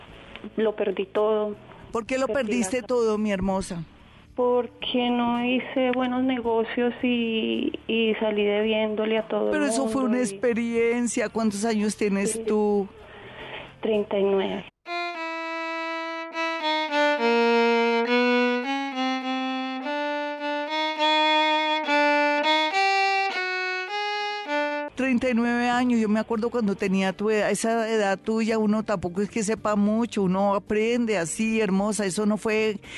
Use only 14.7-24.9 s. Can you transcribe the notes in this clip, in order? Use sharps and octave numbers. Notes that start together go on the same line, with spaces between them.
F4
E4
E4
D#4
D4
A#3
B3
C#4
C4
C4
D4
D4
D#4
D#4
D4
D#4
G4
F#4
G#4
D4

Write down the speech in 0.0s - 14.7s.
lo perdí todo. ¿Por qué lo Perdí perdiste la- todo, mi hermosa? Porque no hice buenos negocios y, y salí debiéndole a todo Pero el eso fue una y- experiencia. ¿Cuántos años tienes Sí. tú? 39.